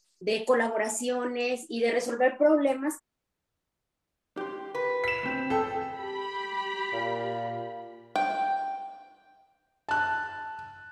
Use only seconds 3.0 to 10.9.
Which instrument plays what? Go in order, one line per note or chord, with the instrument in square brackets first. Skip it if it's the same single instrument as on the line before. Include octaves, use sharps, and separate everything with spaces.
[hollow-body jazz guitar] G4 C6
[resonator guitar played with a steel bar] B4
[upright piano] B6 E7
[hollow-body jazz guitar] D2 C4
[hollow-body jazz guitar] G#4 C#5 G5 [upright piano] A4
[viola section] G4 B5
[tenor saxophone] A#2
[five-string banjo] G5
[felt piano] A5 F#6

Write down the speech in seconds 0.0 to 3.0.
de, colaboraciones y de resolver problemas